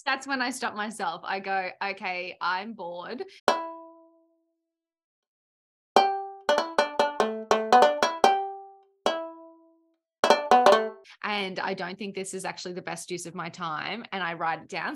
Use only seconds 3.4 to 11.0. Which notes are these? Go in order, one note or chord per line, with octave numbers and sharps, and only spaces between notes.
E4
G4
D4
E4
D4
D4
A3
A3
B3
D4
E4
G4
E4
E4
D4
B3
G3
A3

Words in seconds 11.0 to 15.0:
and I don't think this is actually the best use of my time. And I write it down.